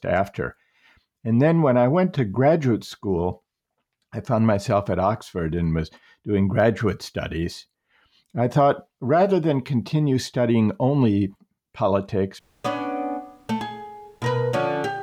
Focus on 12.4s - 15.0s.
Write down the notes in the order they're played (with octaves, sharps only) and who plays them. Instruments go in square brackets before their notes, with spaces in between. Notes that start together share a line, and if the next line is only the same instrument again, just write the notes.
[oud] B3 C#4 D4
A3
G#4
B2 A#4 B4
D3 F3 C#4
G4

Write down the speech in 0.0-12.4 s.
after. And then when I went to graduate school, I found myself at Oxford and was doing graduate studies. I thought rather than continue studying only politics,